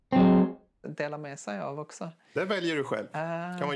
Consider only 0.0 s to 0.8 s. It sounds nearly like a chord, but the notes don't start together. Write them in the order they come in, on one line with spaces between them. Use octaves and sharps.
C4 F#3 G#3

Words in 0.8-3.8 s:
dela med sig av också. Det väljer du själv. Eh. Det kan vara